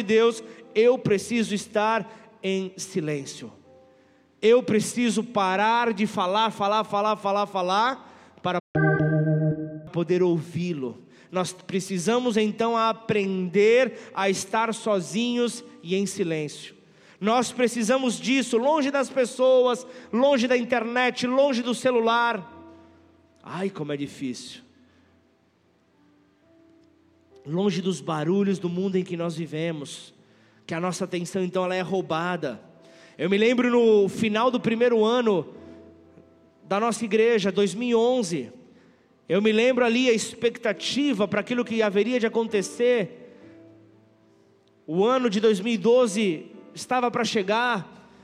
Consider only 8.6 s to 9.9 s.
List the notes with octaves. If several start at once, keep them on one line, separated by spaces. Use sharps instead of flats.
D#3 G4
D#3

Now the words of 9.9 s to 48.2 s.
poder ouvi-lo. Nós precisamos então aprender a estar sozinhos e em silêncio. Nós precisamos disso, longe das pessoas, longe da internet, longe do celular. Ai, como é difícil. Longe dos barulhos do mundo em que nós vivemos, que a nossa atenção então ela é roubada. Eu me lembro no final do primeiro ano da nossa igreja, 2011. Eu me lembro ali a expectativa para aquilo que haveria de acontecer. O ano de 2012 estava para chegar,